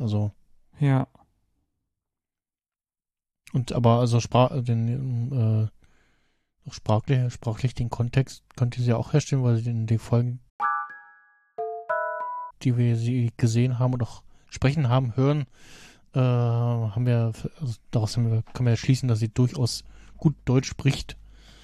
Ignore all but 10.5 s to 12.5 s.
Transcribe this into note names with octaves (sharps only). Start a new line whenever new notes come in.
G#5 A#5 D6 E6 F#6 G#6
G#6
A4 F5
D#5 E5 B5 E6 F#6
B5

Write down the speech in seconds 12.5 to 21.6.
die wir sie gesehen haben und auch sprechen haben, hören, äh, haben wir, also daraus haben wir, man ja schließen, dass sie durchaus gut Deutsch spricht.